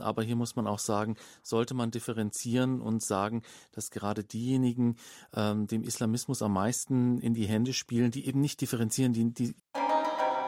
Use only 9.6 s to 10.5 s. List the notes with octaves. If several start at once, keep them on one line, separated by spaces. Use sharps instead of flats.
D3 G3 A#3 C#4
D#4
E4
C3 D#3 G3 F#4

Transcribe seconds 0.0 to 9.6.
Aber hier muss man auch sagen, sollte man differenzieren und sagen, dass gerade diejenigen ähm, dem Islamismus am meisten in die Hände spielen, die eben nicht differenzieren, die, die